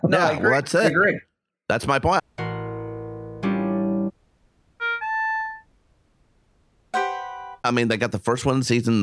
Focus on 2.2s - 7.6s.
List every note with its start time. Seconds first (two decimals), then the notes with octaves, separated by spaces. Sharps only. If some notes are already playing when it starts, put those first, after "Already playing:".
2.38 A1 F#4 A#4 F#5 C6
3.43 G3 C#4 D4 E4 F4 G4
4.81 A#4
5.02 A5
6.94 G4 B4 C5 F#5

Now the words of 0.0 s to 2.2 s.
No, yeah, I agree. Well, that's it. I agree. That's my point.